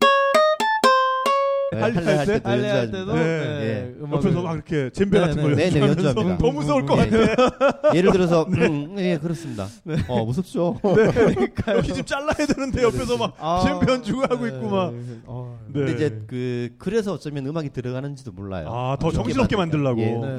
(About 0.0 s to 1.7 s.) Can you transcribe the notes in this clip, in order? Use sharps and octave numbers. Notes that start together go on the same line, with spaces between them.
C#5
D#5
A5
C5
C#5